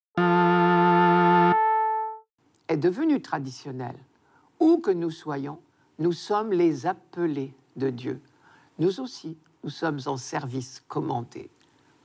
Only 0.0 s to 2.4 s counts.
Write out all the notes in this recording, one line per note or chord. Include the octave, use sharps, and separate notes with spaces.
F3 A4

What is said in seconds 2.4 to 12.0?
est devenue traditionnelle. Où que nous soyons, nous sommes les appelés de Dieu. Nous aussi, nous sommes en service commandé.